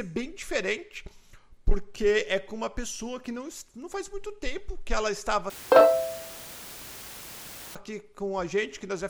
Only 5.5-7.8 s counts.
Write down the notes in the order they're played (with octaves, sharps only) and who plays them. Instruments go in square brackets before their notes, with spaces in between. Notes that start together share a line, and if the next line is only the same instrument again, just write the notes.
[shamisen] C5 E5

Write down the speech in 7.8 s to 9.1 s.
aqui com a gente, que nós já